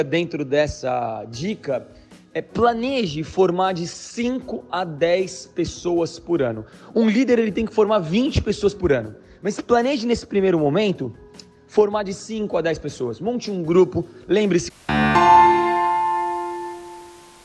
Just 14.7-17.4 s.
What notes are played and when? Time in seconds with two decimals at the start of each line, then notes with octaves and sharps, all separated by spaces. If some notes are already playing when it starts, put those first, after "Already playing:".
14.89 D2
15.15 F4 A5 C6